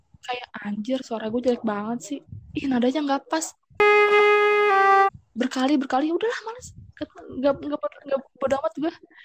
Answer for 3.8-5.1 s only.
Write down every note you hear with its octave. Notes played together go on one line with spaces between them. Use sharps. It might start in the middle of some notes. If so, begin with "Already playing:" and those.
Already playing: G#4
G#4
G4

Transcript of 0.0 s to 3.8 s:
Kayak anjir suara gue jelek banget sih. Ih nadanya nggak pas.